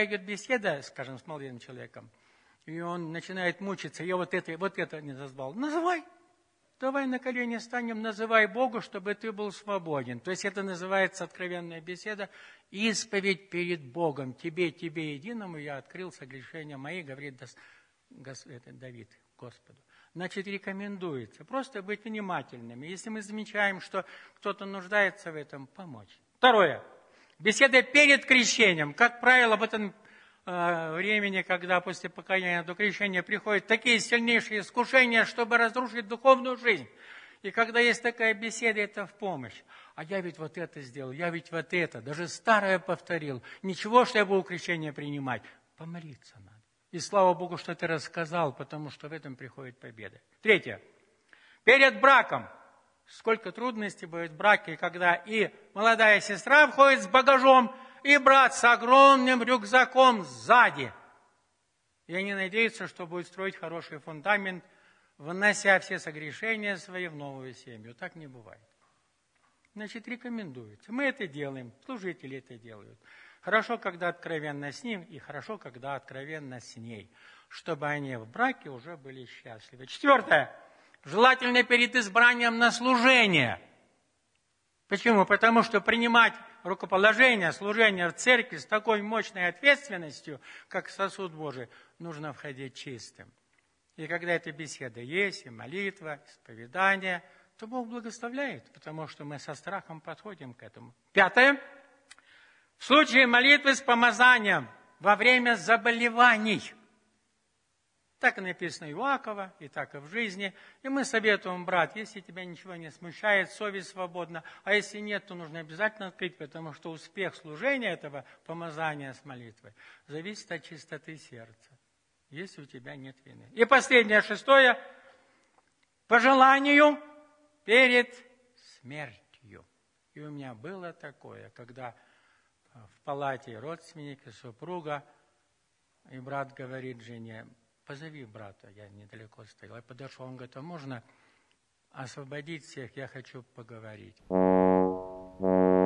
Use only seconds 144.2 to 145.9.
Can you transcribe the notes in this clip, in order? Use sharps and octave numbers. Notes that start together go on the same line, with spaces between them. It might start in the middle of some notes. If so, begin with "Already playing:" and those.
F#2
F#2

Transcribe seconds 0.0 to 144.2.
идет беседа, скажем, с молодым человеком, и он начинает мучиться, я вот это, вот это не назвал, называй. Давай на колени станем, называй Богу, чтобы ты был свободен. То есть это называется откровенная беседа, исповедь перед Богом. Тебе, тебе единому я открыл согрешения мои, говорит Давид Господу. Значит, рекомендуется просто быть внимательными. Если мы замечаем, что кто-то нуждается в этом, помочь. Второе. Беседа перед крещением. Как правило, в этом э, времени, когда после покаяния до крещения приходят такие сильнейшие искушения, чтобы разрушить духовную жизнь. И когда есть такая беседа, это в помощь. А я ведь вот это сделал, я ведь вот это, даже старое повторил. Ничего, что я буду крещение принимать. Помолиться надо. И слава Богу, что ты рассказал, потому что в этом приходит победа. Третье. Перед браком сколько трудностей будет в браке, когда и молодая сестра входит с багажом, и брат с огромным рюкзаком сзади. И они надеются, что будет строить хороший фундамент, внося все согрешения свои в новую семью. Так не бывает. Значит, рекомендуется. Мы это делаем, служители это делают. Хорошо, когда откровенно с ним, и хорошо, когда откровенно с ней, чтобы они в браке уже были счастливы. Четвертое. Желательно перед избранием на служение. Почему? Потому что принимать рукоположение, служение в церкви с такой мощной ответственностью, как сосуд Божий, нужно входить чистым. И когда эта беседа есть, и молитва, исповедание, то Бог благословляет, потому что мы со страхом подходим к этому. Пятое. В случае молитвы с помазанием во время заболеваний– так и написано Иакова, и так и в жизни. И мы советуем, брат, если тебя ничего не смущает, совесть свободна, а если нет, то нужно обязательно открыть, потому что успех служения этого помазания с молитвой зависит от чистоты сердца, если у тебя нет вины. И последнее, шестое, по желанию перед смертью. И у меня было такое, когда в палате родственники, супруга, и брат говорит жене, позови брата, я недалеко стоял. Я подошел, он говорит, а можно освободить всех, я хочу поговорить.